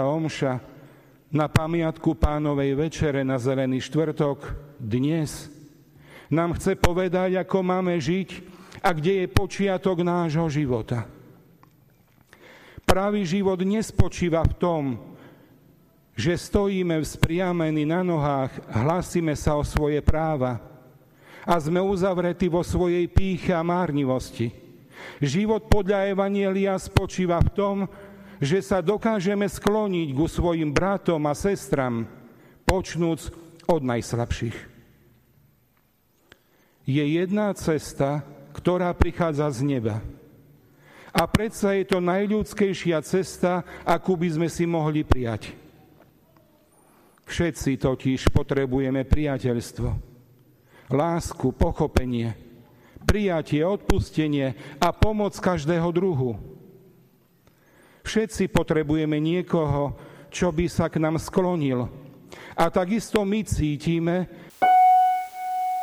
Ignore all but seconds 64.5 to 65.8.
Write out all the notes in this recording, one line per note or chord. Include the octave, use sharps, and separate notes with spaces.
F#5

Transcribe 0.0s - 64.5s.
Omša na pamiatku pánovej večere na Zelený štvrtok dnes nám chce povedať, ako máme žiť a kde je počiatok nášho života. Pravý život nespočíva v tom, že stojíme vzpriamení na nohách, hlasíme sa o svoje práva a sme uzavretí vo svojej píche a márnivosti. Život podľa Evanielia spočíva v tom, že sa dokážeme skloniť ku svojim bratom a sestram, počnúc od najslabších. Je jedna cesta, ktorá prichádza z neba. A predsa je to najľudskejšia cesta, akú by sme si mohli prijať. Všetci totiž potrebujeme priateľstvo, lásku, pochopenie, prijatie, odpustenie a pomoc každého druhu. Všetci potrebujeme niekoho, čo by sa k nám sklonil. A takisto my cítime,